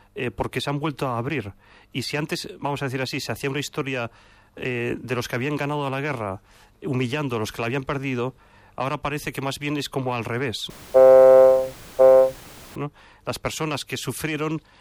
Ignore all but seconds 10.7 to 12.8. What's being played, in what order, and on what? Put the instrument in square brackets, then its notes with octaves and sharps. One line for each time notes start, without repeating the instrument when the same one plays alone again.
[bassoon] C3
C3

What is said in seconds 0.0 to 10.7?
eh, porque se han vuelto a abrir. Y si antes, vamos a decir así, se hacía una historia eh, de los que habían ganado la guerra, humillando a los que la habían perdido, ahora parece que más bien es como al revés.